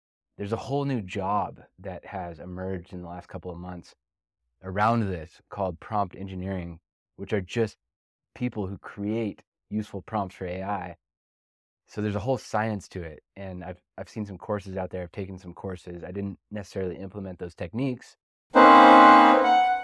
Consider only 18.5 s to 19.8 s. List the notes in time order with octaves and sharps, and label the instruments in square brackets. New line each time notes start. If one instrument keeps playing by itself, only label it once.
[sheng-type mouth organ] A#3 C4 C#4 D#4 B4 C5
F#5